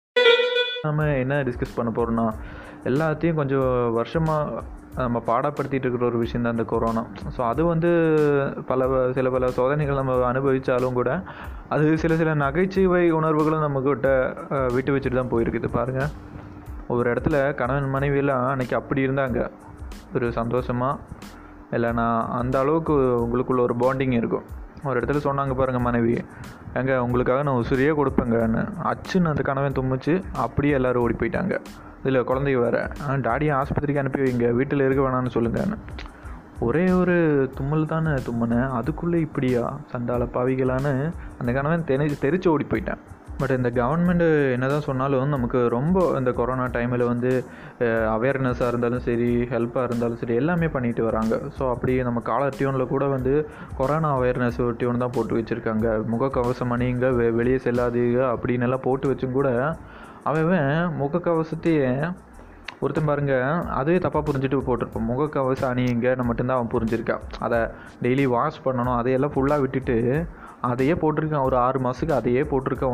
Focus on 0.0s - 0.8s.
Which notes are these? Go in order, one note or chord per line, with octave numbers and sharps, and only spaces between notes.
B4
A#4
B4
B4
B4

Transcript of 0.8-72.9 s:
நம்ம என்ன டிஸ்கஸ் பண்ண போகிறோன்னா எல்லாத்தையும் கொஞ்சம் வருஷமாக நம்ம பாடப்படுத்திகிட்டு இருக்கிற ஒரு விஷயம் தான் இந்த கொரோனா ஸோ அது வந்து பல சில பல சோதனைகள் நம்ம அனுபவித்தாலும் கூட அது சில சில நகைச்சுவை உணர்வுகளும் நம்மக்கிட்ட விட்டு வச்சுட்டு தான் போயிருக்குது. பாருங்கள் ஒரு இடத்துல கணவன் மனைவியெல்லாம் அன்றைக்கி அப்படி இருந்தாங்க. ஒரு சந்தோஷமாக இல்லைனா அந்த அளவுக்கு உங்களுக்குள்ள ஒரு பாண்டிங் இருக்கும். ஒரு இடத்துல சொன்னாங்க பாருங்கள் மனைவி எங்க உங்களுக்காக நான் உசுரியே கொடுப்பேங்கன்னு. அச்சுன்னு அந்த கனவன் தும்மிச்சு அப்படியே எல்லாரும் ஓடி போயிட்டாங்க. இதில் குழந்தைய வேற டாடியை ஆஸ்பத்திரிக்கு அனுப்பி வைங்க வீட்டில் இருக்க வேணாம்னு சொல்லுங்கன்னு. ஒரே ஒரு தும்மல் தானே தும்மினேன் அதுக்குள்ளே இப்படியா? சண்டால பாவிகளான்னு அந்த கணவன் தெரி தெரிச்சு ஓடி போயிட்டேன். பட் இந்த கவர்மெண்ட்டு என்ன தான் சொன்னாலும் நமக்கு ரொம்ப இந்த கொரோனா டைமில் வந்து அவேர்னஸாக இருந்தாலும் சரி ஹெல்ப்பாக இருந்தாலும் சரி எல்லாமே பண்ணிட்டு வராங்க. ஸோ அப்படி நம்ம காலர் டியூனில் கூட வந்து கொரோனா அவேர்னஸ் ஒரு டியூன் தான் போட்டு வச்சுருக்காங்க. முகக்கவசம் அணியுங்க வெ வெளியே செல்லாதீங்க அப்படின்னு எல்லாம் போட்டு வச்சும் கூட அவன் முகக்கவசத்தையே ஒருத்தன் பாருங்க அதுவே தப்பாக புரிஞ்சுட்டு போட்டிருப்பான். முகக்கவசம் அணியுங்கன்னு மட்டும்தான் அவன் புரிஞ்சிருக்கான். அதை டெய்லி வாஷ் பண்ணணும் அதையெல்லாம் ஃபுல்லாக விட்டுட்டு அதையே போட்டிருக்கான். ஒரு ஆறு மாதத்துக்கு அதையே போட்டிருக்கான்